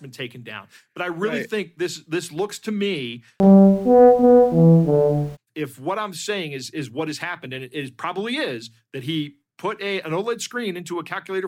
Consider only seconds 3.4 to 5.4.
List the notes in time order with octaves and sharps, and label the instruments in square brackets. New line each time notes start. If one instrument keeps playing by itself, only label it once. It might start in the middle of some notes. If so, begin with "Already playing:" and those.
Already playing: [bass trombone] G3
B3
B3
E3
D3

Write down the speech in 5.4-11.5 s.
if what I'm saying is is what has happened, and it is probably is that he put a an OLED screen into a calculator